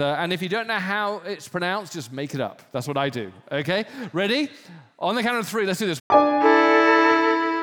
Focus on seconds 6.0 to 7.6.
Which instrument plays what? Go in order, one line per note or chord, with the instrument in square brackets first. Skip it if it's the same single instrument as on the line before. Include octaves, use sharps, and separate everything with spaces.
[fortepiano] D4 G#5 D6
[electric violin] E4 [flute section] A4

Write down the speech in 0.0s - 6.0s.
And if you don't know how it's pronounced, just make it up. That's what I do. Okay? Ready? On the count of three, let's do this.